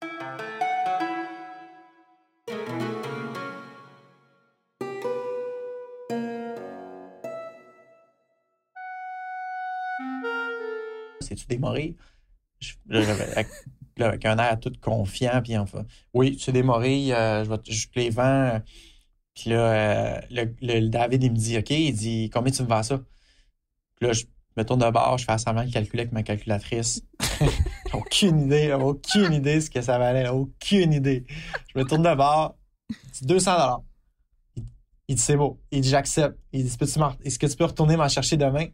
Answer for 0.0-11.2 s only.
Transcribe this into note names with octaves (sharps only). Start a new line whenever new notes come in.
E4
C3
A3
F#5
F#3
E4
G#3 A3 A#4
B2 E3
A3 F#4 G#4
C#3 A#3
F#3 C#4
G4
B4
A#3
F#2
E5
F#5
C4
A#4
A4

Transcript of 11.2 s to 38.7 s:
C'est-tu des morilles? avec, avec, un air tout confiant, puis enfin, oui, c'est des euh, je, vais, je les vends. Puis là, euh, le, David, il me dit, OK, il dit, combien tu me vends ça? Puis là, je me tourne de bord, je fais semblant de calculer avec ma calculatrice. Aucune idée, aucune idée ce que ça valait, aucune idée. Je me tourne de bord, c'est 200 dollars. Il dit c'est beau. Il dit j'accepte. Il dit est-ce que tu peux retourner m'en chercher demain?